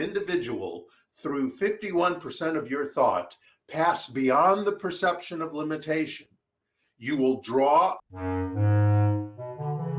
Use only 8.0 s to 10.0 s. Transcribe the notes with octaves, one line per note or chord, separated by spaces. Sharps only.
F#2
G#2
B2
B2 D3
C#3 E3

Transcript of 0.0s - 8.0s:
individual, through 51% of your thought pass beyond the perception of limitation, you will draw